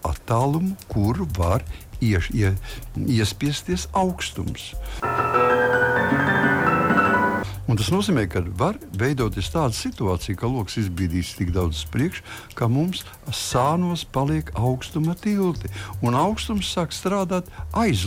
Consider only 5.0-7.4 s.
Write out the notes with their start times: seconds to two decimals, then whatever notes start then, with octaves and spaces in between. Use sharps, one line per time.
5.02 E1 E6
5.18 E1 E6
5.34 B2 E6
5.50 B2 G6
5.62 B2 G6
5.73 F#6
5.81 E1 G6
5.96 F#1 A6
6.12 C#3
6.20 G6
6.27 G3 A6
6.35 G6
6.43 C#3 F#6
6.59 E2
6.66 E6
6.74 F#1
6.90 G2 F#6
6.97 E6
7.05 A1 F#6
7.13 B5